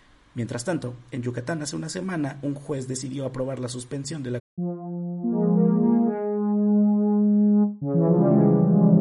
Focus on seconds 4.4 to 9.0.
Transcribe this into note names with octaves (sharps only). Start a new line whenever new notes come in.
F3
A#3
G#3
A#3
A#3
G#3
C#3
E3
F3
G3
G#3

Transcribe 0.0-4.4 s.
Mientras tanto, en Yucatán hace una semana un juez decidió aprobar la suspensión de la